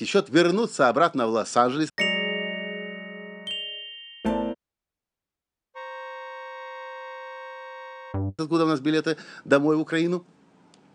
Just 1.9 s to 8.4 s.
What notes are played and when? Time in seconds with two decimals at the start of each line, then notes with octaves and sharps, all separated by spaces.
1.98 F#3 G#3 G#4 D5 D#5 A#6 C#7 F7
3.47 F7 G7
4.25 A1 A3 B3 E4 A#4 C5 D5 A5
5.75 C5 A#5 C#6
8.14 G2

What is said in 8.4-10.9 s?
откуда у нас билеты домой в Украину.